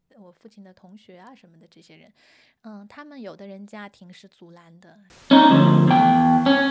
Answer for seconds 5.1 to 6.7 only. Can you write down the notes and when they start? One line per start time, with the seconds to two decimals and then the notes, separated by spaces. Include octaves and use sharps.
5.31 C#4 D#4
5.50 D2 F3
5.88 E2 G5
6.46 C#4